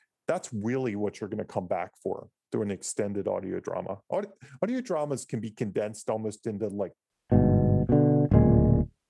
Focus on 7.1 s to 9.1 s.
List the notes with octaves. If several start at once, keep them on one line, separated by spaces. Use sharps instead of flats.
G1 G#2 B2
B2 D3
D1 C#2 A#2 G#3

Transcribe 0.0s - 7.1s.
that's really what you're going to come back for through an extended audio drama. Audio, audio dramas can be condensed almost into like